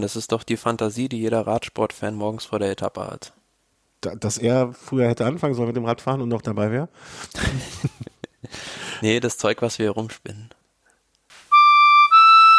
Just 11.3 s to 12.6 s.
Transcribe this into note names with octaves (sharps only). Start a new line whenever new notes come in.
D6
E6